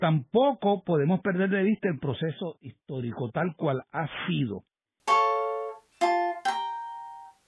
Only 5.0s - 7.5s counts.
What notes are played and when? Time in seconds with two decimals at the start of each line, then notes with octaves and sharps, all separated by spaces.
5.07 A4 C#5 F5 A5
6.01 F4 A5
6.45 G5 A#5